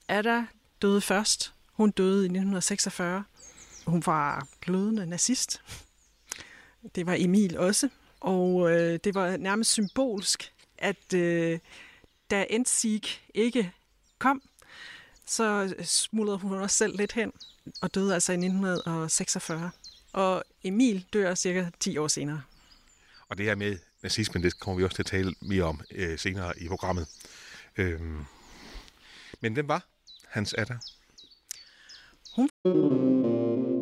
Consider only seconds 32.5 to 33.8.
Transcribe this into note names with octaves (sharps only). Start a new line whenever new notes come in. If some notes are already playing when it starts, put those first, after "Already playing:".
F#3
D#3
D3
C3
A#2
C3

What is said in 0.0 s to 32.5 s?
der døde først. Hun døde i 1946. Hun var glødende nazist. Det var Emil også. Og øh, det var nærmest symbolsk, at øh, da Endsig ikke kom, så smuldrede hun også selv lidt hen og døde altså i 1946. Og Emil dør cirka 10 år senere. Og det her med nazismen, det kommer vi også til at tale mere om øh, senere i programmet. Øhm. Men hvem var Hans Adder? Hun